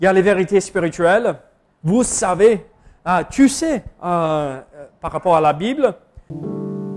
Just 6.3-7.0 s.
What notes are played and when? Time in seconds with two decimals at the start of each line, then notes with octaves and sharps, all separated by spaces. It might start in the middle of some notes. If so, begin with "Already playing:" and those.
Already playing: D3 E3
6.43 G3 A3